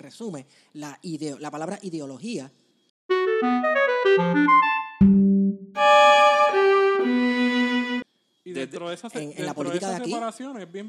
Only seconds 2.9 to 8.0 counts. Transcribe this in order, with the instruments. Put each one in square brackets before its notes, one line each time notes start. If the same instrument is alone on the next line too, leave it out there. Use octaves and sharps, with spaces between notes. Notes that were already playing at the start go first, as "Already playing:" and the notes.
[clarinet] F#4
A4
B3
D#5
C#5
B4
G4
F3
D4
C6
A5
[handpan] G3
[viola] D5 G#5
G4
B3 B4